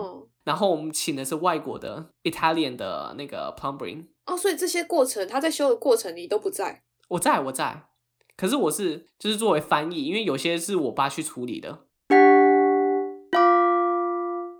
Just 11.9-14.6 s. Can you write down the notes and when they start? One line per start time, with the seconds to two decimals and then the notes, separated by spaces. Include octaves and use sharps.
12.10 D4 G4 F#5 B6
13.33 F4 F5 D6